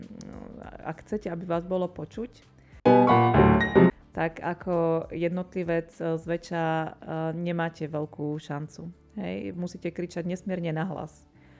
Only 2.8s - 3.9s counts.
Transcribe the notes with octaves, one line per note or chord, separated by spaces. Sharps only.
B2 G3 B3 G#5
A#2 F#5 B5 C#6
D2 A2 F#3
A#6
C3 F3 F#3 G#3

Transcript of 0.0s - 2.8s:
ak chcete, aby vás bolo počuť,